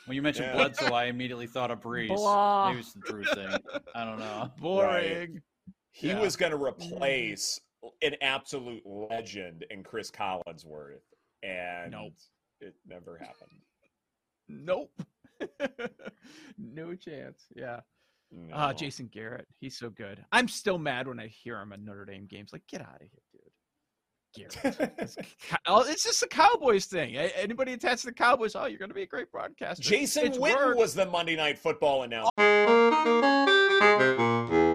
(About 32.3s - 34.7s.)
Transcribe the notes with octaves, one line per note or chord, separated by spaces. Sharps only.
G#3
A#3
D#4
A#3
C#4
G4
G4
G#3
C3
A#2
E2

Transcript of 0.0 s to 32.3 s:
When you mentioned Yeah. Bledsoe, I immediately thought of Brees. Blah. Maybe it's the Drew thing. I don't know. Boring. He Yeah. was going to replace an absolute legend in Cris Collinsworth, and Nope. it never happened. Nope. no chance. Yeah. No. Ah, Jason Garrett. He's so good. I'm still mad when I hear him at Notre Dame games. Like, get out of here, dude. Garrett. It's, co- oh, it's just a Cowboys thing. Anybody attached to the Cowboys, oh, you're going to be a great broadcaster. Jason It's Witten worked. was the Monday Night Football announcer.